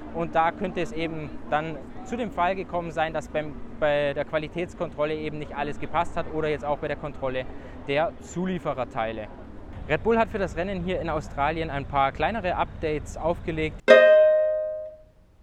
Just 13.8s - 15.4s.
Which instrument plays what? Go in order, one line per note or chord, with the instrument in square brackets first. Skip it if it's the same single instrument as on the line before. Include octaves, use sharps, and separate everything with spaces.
[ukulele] C5 D#5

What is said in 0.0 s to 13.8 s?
und da könnte es eben dann zu dem Fall gekommen sein, dass beim, bei der Qualitätskontrolle eben nicht alles gepasst hat oder jetzt auch bei der Kontrolle der Zuliefererteile. Red Bull hat für das Rennen hier in Australien ein paar kleinere Updates aufgelegt.